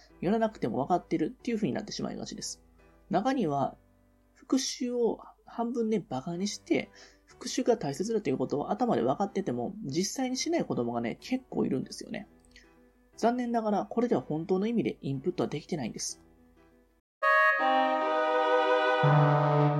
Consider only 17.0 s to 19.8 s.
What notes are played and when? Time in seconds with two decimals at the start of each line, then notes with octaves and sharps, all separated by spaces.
17.23 C#5 D#5
17.59 C4 D#4 G5
18.02 G4 B4
19.03 D3